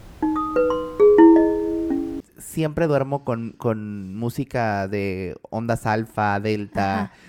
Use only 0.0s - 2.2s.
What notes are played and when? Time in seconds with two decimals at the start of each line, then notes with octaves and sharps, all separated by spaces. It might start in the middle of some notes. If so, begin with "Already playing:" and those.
0.22 D#4
0.36 D#6
0.56 B4
0.70 C6
1.00 G#4
1.18 E4
1.36 D#5
1.90 C#4